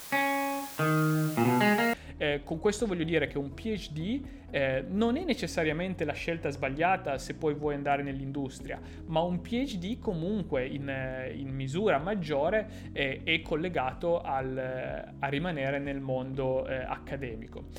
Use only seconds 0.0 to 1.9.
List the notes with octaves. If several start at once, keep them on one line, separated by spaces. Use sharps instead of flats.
C#4
D#3
A#2
B2
G#3
A#3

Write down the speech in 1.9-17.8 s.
Eh, con questo voglio dire che un PhD eh, non è necessariamente la scelta sbagliata se poi vuoi andare nell'industria, ma un PhD comunque in, eh, in misura maggiore eh, è collegato al, eh, a rimanere nel mondo eh, accademico.